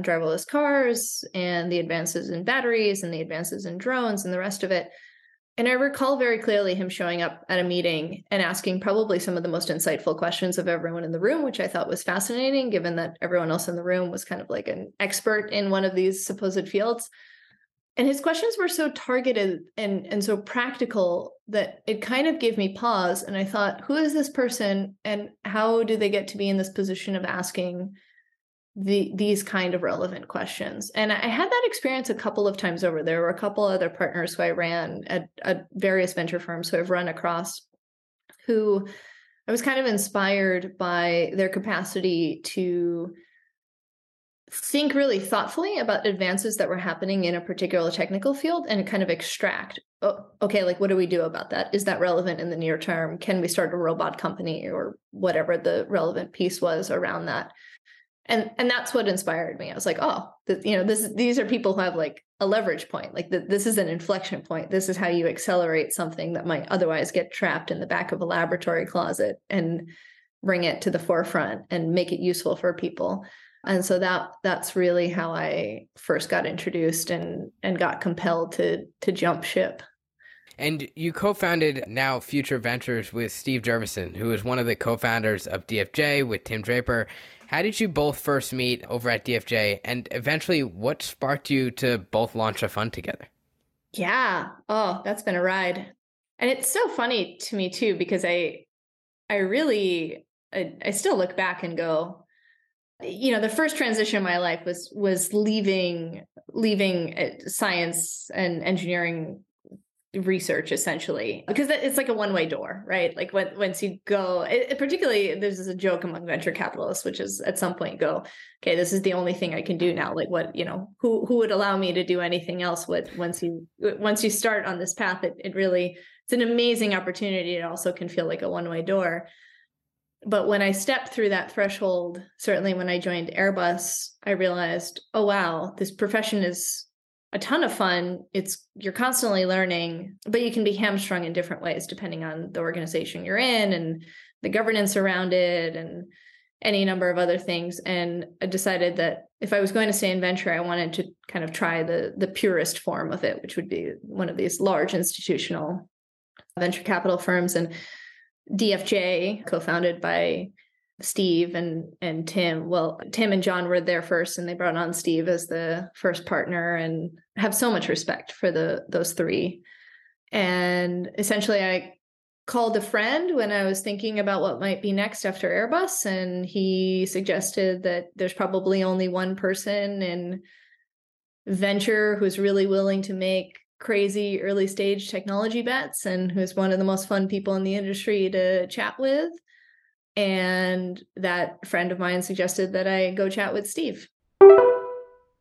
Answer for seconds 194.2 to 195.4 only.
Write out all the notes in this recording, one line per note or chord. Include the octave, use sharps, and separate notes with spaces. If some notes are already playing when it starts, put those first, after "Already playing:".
G4
E5
B4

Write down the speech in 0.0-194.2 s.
in driverless cars and the advances in batteries and the advances in drones and the rest of it and I recall very clearly him showing up at a meeting and asking probably some of the most insightful questions of everyone in the room, which I thought was fascinating, given that everyone else in the room was kind of like an expert in one of these supposed fields. And his questions were so targeted and, and so practical that it kind of gave me pause. And I thought, who is this person and how do they get to be in this position of asking the these kind of relevant questions. And I had that experience a couple of times over. There were a couple other partners who I ran at, at various venture firms who I've run across who I was kind of inspired by their capacity to think really thoughtfully about advances that were happening in a particular technical field and kind of extract oh, okay like what do we do about that is that relevant in the near term can we start a robot company or whatever the relevant piece was around that and and that's what inspired me. I was like oh the, you know this these are people who have like a leverage point. Like the, this is an inflection point. This is how you accelerate something that might otherwise get trapped in the back of a laboratory closet and bring it to the forefront and make it useful for people. And so that that's really how i first got introduced and and got compelled to to jump ship. And you co founded now Future Ventures with Steve Jurvetson, who is one of the co founders of DFJ with Tim Draper. How did you both first meet over at DFJ? And eventually, what sparked you to both launch a fund together? Yeah. Oh, that's been a ride. And it's so funny to me too, because I, I really, I, I still look back and go, you know the first transition in my life was was leaving leaving uh, science and engineering research essentially because it's like a one way door right? Like when, once you go it, particularly there's a joke among venture capitalists which is at some point go okay this is the only thing i can do now. Like what you know who who would allow me to do anything else with once you once you start on this path it, it really it's an amazing opportunity. It also can feel like a one way door. But when I stepped through that threshold, certainly when I joined Airbus, I realized, oh wow, this profession is a ton of fun. It's you're constantly learning, but you can be hamstrung in different ways depending on the organization you're in and the governance around it and any number of other things. And I decided that if I was going to stay in venture, I wanted to kind of try the the purest form of it, which would be one of these large institutional venture capital firms. And DFJ, co-founded by Steve and and Tim. Well, Tim and John were there first, and they brought on Steve as the first partner, and have so much respect for the those three. And essentially, I called a friend when I was thinking about what might be next after Airbus, and he suggested that there's probably only one person in venture who's really willing to make crazy early stage technology bets and who's one of the most fun people in the industry to chat with. And that friend of mine suggested that I go chat with Steve.